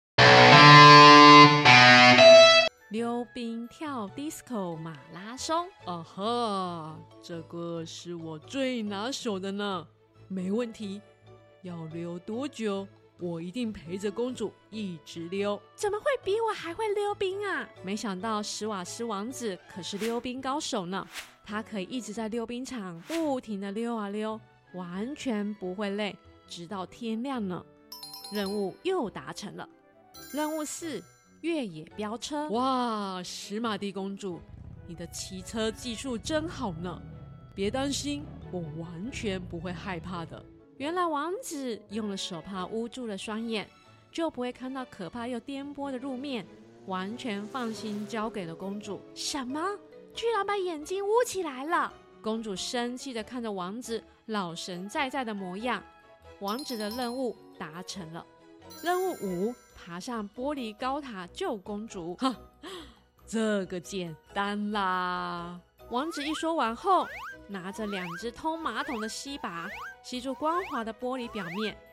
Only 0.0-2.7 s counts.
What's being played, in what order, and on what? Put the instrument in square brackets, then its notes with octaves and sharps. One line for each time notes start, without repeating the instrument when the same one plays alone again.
[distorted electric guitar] B1
D3
B2
E5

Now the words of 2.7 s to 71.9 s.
溜冰跳 disco 马拉松。啊哈，这个是我最拿手的呢，没问题。要溜多久？我一定陪着公主一直溜。怎么会比我还会溜冰啊？没想到史瓦斯王子可是溜冰高手呢。他可以一直在溜冰场不停的溜啊溜，完全不会累，直到天亮呢。任务又达成了。任务四：越野飙车。哇，史玛蒂公主，你的骑车技术真好呢！别担心，我完全不会害怕的。原来王子用了手帕捂住了双眼，就不会看到可怕又颠簸的路面，完全放心交给了公主。什么？居然把眼睛捂起来了！公主生气的看着王子老神在在的模样。王子的任务达成了。任务五。爬上玻璃高塔救公主，哈，这个简单啦！王子一说完后，拿着两只通马桶的吸把，吸住光滑的玻璃表面，